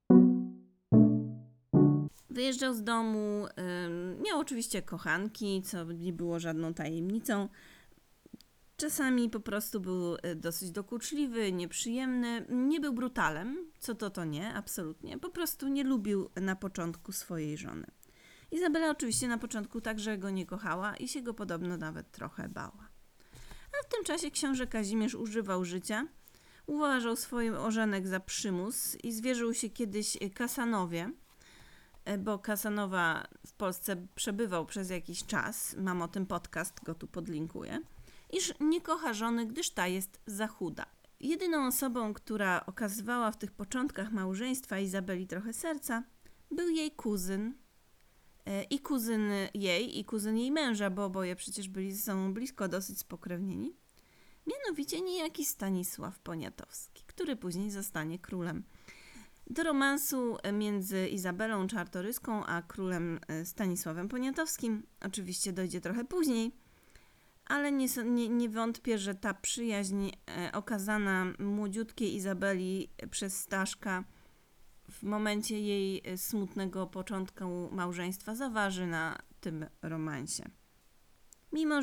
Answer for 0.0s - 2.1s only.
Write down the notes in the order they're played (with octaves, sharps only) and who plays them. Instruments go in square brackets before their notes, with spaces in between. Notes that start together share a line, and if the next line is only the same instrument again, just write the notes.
[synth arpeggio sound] F#3 B3 F#4
B2 A3 D4
D3 F3 G#3 D4 F#4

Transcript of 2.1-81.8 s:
Wyjeżdżał z domu, miał oczywiście kochanki, co nie było żadną tajemnicą. Czasami po prostu był y, dosyć dokuczliwy, nieprzyjemny, nie był brutalem, co to to nie, absolutnie. Po prostu nie lubił na początku swojej żony. Izabela oczywiście na początku także go nie kochała i się go podobno nawet trochę bała. A w tym czasie książę Kazimierz używał życia, Uważał swoim ożenek za przymus i zwierzył się kiedyś Kasanowie, e, bo Kasanowa w Polsce przebywał przez jakiś czas, mam o tym podcast, go tu podlinkuję, iż nie kocha żony, gdyż ta jest za chuda. Jedyną osobą, która okazywała w tych początkach małżeństwa Izabeli trochę serca, był jej kuzyn. E, I kuzyn jej, i kuzyn jej męża, bo oboje przecież byli ze sobą blisko, dosyć spokrewnieni mianowicie niejaki Stanisław Poniatowski, który później zostanie królem. Do romansu między Izabelą Czartoryską a królem e, Stanisławem Poniatowskim oczywiście dojdzie trochę później, ale nie, nie, nie wątpię, że ta przyjaźń e, okazana młodziutkiej Izabeli przez Staszka w momencie jej e, smutnego początku małżeństwa zaważy na tym romansie. Mimo,